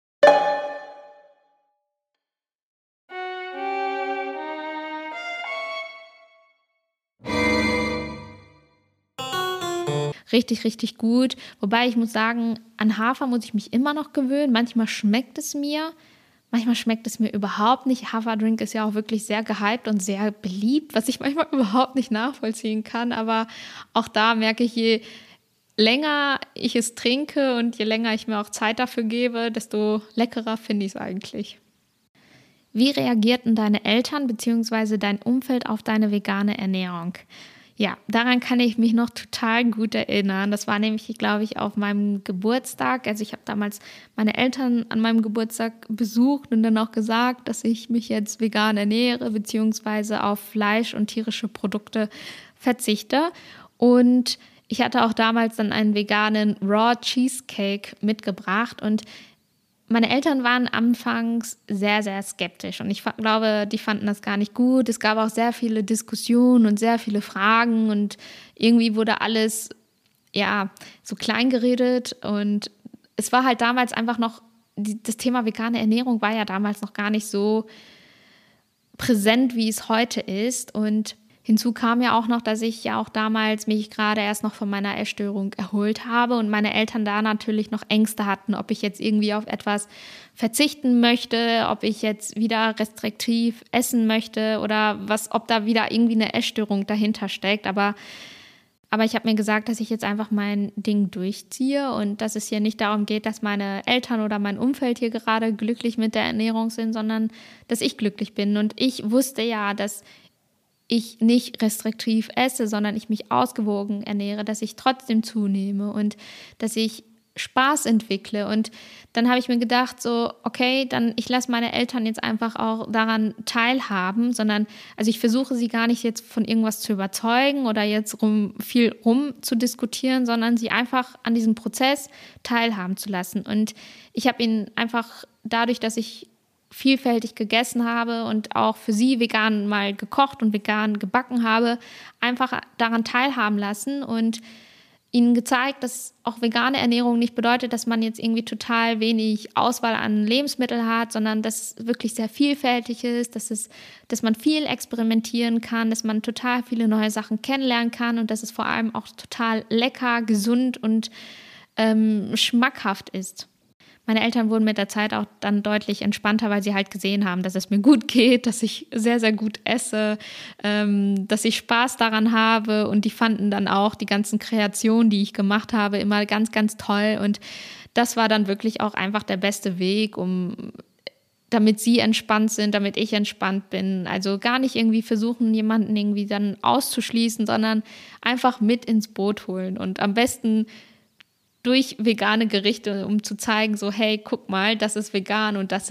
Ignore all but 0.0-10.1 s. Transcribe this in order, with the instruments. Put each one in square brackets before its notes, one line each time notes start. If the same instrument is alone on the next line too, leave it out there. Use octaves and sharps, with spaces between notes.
[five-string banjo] D5 G#5
[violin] F#4
C#4 G4
D#4
F5
E5 C#6
[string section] G1 D2 D#4 B4 D6 C7
[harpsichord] C4
F#4
F4
D3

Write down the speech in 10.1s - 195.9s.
richtig, richtig gut. Wobei ich muss sagen, an Hafer muss ich mich immer noch gewöhnen. Manchmal schmeckt es mir. Manchmal schmeckt es mir überhaupt nicht. Haverdrink ist ja auch wirklich sehr gehypt und sehr beliebt, was ich manchmal überhaupt nicht nachvollziehen kann. Aber auch da merke ich, je länger ich es trinke und je länger ich mir auch Zeit dafür gebe, desto leckerer finde ich es eigentlich. Wie reagierten deine Eltern bzw. dein Umfeld auf deine vegane Ernährung? Ja, daran kann ich mich noch total gut erinnern. Das war nämlich, glaube ich, auf meinem Geburtstag. Also ich habe damals meine Eltern an meinem Geburtstag besucht und dann auch gesagt, dass ich mich jetzt vegan ernähre, beziehungsweise auf Fleisch und tierische Produkte verzichte. Und ich hatte auch damals dann einen veganen Raw Cheesecake mitgebracht und meine Eltern waren anfangs sehr, sehr skeptisch und ich glaube, die fanden das gar nicht gut. Es gab auch sehr viele Diskussionen und sehr viele Fragen und irgendwie wurde alles, ja, so klein geredet und es war halt damals einfach noch, das Thema vegane Ernährung war ja damals noch gar nicht so präsent, wie es heute ist und Hinzu kam ja auch noch, dass ich ja auch damals mich gerade erst noch von meiner Essstörung erholt habe und meine Eltern da natürlich noch Ängste hatten, ob ich jetzt irgendwie auf etwas verzichten möchte, ob ich jetzt wieder restriktiv essen möchte oder was, ob da wieder irgendwie eine Essstörung dahinter steckt. Aber aber ich habe mir gesagt, dass ich jetzt einfach mein Ding durchziehe und dass es hier nicht darum geht, dass meine Eltern oder mein Umfeld hier gerade glücklich mit der Ernährung sind, sondern dass ich glücklich bin. Und ich wusste ja, dass ich nicht restriktiv esse, sondern ich mich ausgewogen ernähre, dass ich trotzdem zunehme und dass ich Spaß entwickle. Und dann habe ich mir gedacht, so, okay, dann ich lasse meine Eltern jetzt einfach auch daran teilhaben, sondern, also ich versuche sie gar nicht jetzt von irgendwas zu überzeugen oder jetzt rum, viel rum zu diskutieren, sondern sie einfach an diesem Prozess teilhaben zu lassen. Und ich habe ihnen einfach dadurch, dass ich vielfältig gegessen habe und auch für sie vegan mal gekocht und vegan gebacken habe, einfach daran teilhaben lassen und ihnen gezeigt, dass auch vegane Ernährung nicht bedeutet, dass man jetzt irgendwie total wenig Auswahl an Lebensmitteln hat, sondern dass es wirklich sehr vielfältig ist, dass es, dass man viel experimentieren kann, dass man total viele neue Sachen kennenlernen kann und dass es vor allem auch total lecker, gesund und ähm, schmackhaft ist. Meine Eltern wurden mit der Zeit auch dann deutlich entspannter, weil sie halt gesehen haben, dass es mir gut geht, dass ich sehr, sehr gut esse, ähm, dass ich Spaß daran habe. Und die fanden dann auch die ganzen Kreationen, die ich gemacht habe, immer ganz, ganz toll. Und das war dann wirklich auch einfach der beste Weg, um damit sie entspannt sind, damit ich entspannt bin. Also gar nicht irgendwie versuchen, jemanden irgendwie dann auszuschließen, sondern einfach mit ins Boot holen. Und am besten durch vegane Gerichte, um zu zeigen, so, hey, guck mal, das ist vegan und das